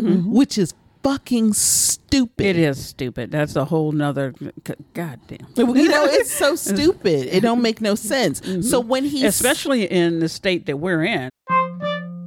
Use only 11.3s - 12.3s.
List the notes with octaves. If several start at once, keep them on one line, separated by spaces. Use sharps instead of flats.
F3 C5
F3 D5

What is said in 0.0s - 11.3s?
Mm-hmm. Which is fucking stupid it is stupid. That's a whole nother. goddamn. you know it's so stupid it don't make no sense so when he Especially in the state that we're in.